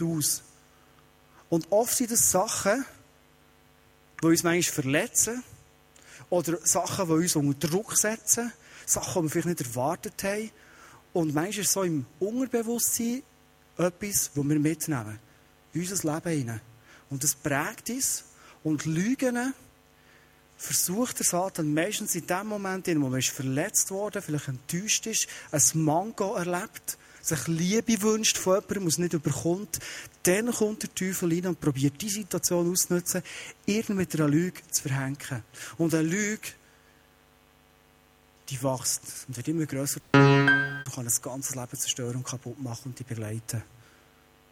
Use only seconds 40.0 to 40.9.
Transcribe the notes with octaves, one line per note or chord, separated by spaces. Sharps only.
C#3
G6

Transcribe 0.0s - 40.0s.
aus. Und oft sind das Sachen, die uns manchmal verletzen. Oder Sachen, die uns unter Druck setzen. Sachen, die wir vielleicht nicht erwartet haben. Und manchmal ist so im Unterbewusstsein etwas, das wir mitnehmen. Unser Leben hinein. Und das prägt uns. Und Lügen versucht der Satan meistens in dem Moment, in dem man verletzt worden, vielleicht enttäuscht ist, ein Mango erlebt, sich Liebe wünscht von jemandem, was nicht überkommt, dann kommt der Teufel rein und probiert die Situation auszunutzen, irgend mit einer Lüge zu verhängen. Und eine Lüge die wächst und wird immer grösser